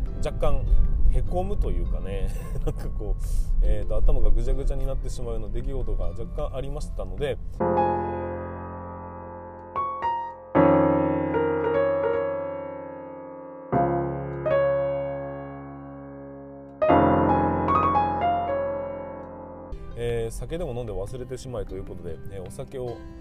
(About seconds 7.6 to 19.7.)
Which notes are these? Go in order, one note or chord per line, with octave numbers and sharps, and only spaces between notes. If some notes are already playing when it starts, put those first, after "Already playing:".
Already playing: F1 F2 F3 G#3
G#5
C#6
A#5
F2 D#3 C#4 C#5
A#4
A#4
C#5
A#4
C#5
C#2 C#3 F3
D#5
C#5
D#5
F1 F2 D#3 C#4 F5
G#5
C#6
D#6
C#6
G#5
F5
C#5